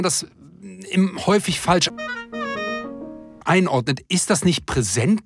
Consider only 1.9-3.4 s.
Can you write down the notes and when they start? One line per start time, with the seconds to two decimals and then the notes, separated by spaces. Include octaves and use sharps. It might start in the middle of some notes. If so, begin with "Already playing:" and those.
Already playing: A#3
1.98 D#5
2.08 B4
2.15 A#4
2.32 A#3 D#5
2.44 A#3 C#5
2.55 G#3 D#5
2.67 A#3
2.84 C#4
3.01 D#4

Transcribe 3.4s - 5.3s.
einordnet? Ist das nicht präsent